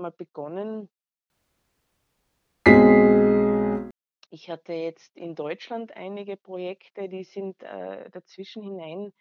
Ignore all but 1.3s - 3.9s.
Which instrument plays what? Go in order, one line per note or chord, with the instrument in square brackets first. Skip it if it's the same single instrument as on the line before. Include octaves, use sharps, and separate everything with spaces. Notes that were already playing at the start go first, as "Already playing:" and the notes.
[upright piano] B1 G#3 C4 G#4 B6 C7